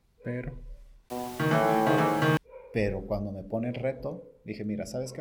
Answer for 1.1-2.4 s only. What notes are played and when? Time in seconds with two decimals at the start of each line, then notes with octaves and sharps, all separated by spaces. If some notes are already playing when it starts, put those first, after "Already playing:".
Already playing: B2
1.40 D#3
1.51 A2 E3
1.87 G#2 D#3
1.98 E3
2.22 D#3